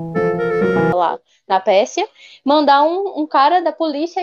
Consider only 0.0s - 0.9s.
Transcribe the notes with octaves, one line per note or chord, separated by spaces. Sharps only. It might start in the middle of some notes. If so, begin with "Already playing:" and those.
Already playing: E3
F3 A4
A#4
A4
F#3 A#4
E3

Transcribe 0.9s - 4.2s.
lá na Pérsia, mandar um, um cara da polícia